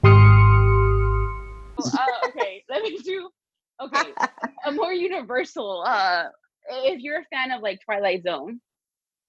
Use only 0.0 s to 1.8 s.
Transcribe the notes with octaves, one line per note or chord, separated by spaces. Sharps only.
G#1 G4 C6 D#6 F6 C#7